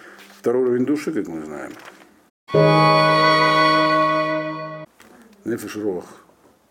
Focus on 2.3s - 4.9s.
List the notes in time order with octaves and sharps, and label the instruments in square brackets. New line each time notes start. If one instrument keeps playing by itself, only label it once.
[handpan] D#3 G#4 C#5 [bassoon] D#4 [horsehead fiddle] B4 [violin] C#6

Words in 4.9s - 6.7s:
Нефиш Рух.